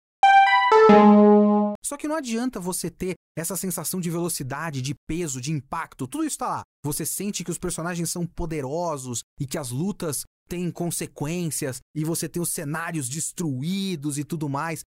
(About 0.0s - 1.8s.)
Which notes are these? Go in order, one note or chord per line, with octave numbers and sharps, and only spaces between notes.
G5
B5
A4
G#3